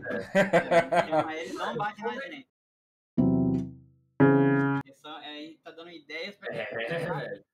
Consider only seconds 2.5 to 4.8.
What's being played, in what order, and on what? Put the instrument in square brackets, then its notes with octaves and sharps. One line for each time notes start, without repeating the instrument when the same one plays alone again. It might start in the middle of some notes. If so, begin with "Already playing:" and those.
[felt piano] E2 C3 F#3 C4 E4
[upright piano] C#3 [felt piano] E3 C4 E4 C5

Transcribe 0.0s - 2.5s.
É. Mas ele não bate na gente.